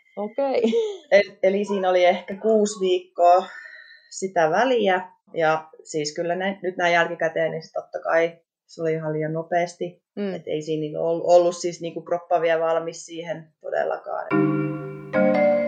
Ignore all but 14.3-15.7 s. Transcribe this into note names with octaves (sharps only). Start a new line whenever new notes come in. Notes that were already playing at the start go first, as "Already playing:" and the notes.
D3 G3 D4 D#4 G4
G3 A#3 D4 C5 D#5
D5 F#5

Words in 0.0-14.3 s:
Okei. Okay. Eli, eli siinä oli ehkä kuusi viikkoa sitä väliä. Ja siis kyllä ne, nyt näin jälkikäteen, niin totta kai se oli ihan liian nopeasti. Mm. Et ei siinä niinku ollut, ollut siis niinku kroppa vielä valmis siihen todellakaan.